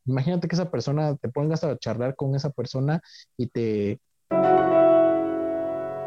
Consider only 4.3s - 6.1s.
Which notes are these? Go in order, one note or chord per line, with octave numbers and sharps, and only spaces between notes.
C#3 F#3 E4 E5
F#4 F#5
F#4 F#5
E4 E5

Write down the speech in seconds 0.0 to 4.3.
Imagínate que esa persona te pongas a charlar con esa persona y te,